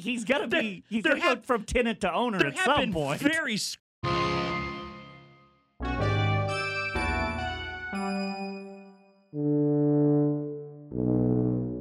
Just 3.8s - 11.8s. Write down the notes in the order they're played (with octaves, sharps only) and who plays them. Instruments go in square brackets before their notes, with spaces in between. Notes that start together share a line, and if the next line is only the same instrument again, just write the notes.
[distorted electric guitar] C#2 [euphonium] F3 [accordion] C6 [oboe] D#6
[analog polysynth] B1 C#4 F#4
G#2 D#3 G4 D5
D6 E6 G6 D7 E7
A#1 E2 E4 F#4 A5 D7
F#5
G3 D#7
[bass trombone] D3
B1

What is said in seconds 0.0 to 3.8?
He's gonna be. He's gonna go have- from tenant to owner there at have some been point. very